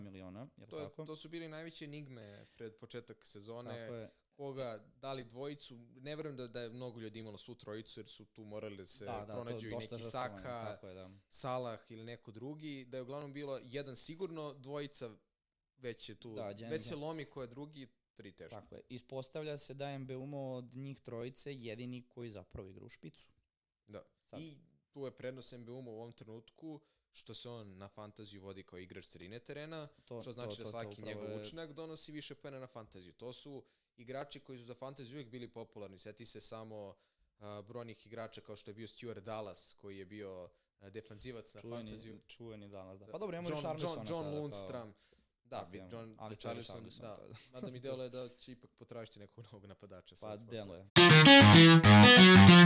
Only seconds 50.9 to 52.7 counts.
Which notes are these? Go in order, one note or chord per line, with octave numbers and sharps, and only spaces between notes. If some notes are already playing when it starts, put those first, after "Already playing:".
F3
D#3
C#4
G#2
E3
G#2
B3
F#3
G2
F3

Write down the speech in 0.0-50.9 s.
miliona, je to, tako? To su bili najveće enigme pred početak sezone. Tako je. Koga, da li dvojicu, ne verujem da, da je mnogo ljudi imalo svu trojicu, jer su tu morali da se da, da, pronađu i neki Saka, je, da. Salah ili neko drugi, da je uglavnom bilo jedan sigurno, dvojica već je tu, da, već se lomi ko je drugi, tri teško. Tako je. Ispostavlja se da je Mbeumo od njih trojice jedini koji zapravo igra u špicu. Da. Sad. I tu je prednost Mbeumo u ovom trenutku što se on na fantaziju vodi kao igrač sredine terena, to, što znači to, to, da svaki to, to njegov je... učinak donosi više pojena na fantaziju. To su igrači koji su za fantaziju uvijek bili popularni. Sjeti se samo uh, brojnih igrača kao što je bio Stuart Dallas, koji je bio uh, defanzivac na čuveni, fantaziju. čuveni danas, da. Pa dobro, imamo John, još Armisona John, John sada kao- Lundstram. Da, Da, bi, imamo, John ali je Richarlison, da. to je- Mada mi deluje da će ipak potražiti nekog novog napadača. Pa deluje,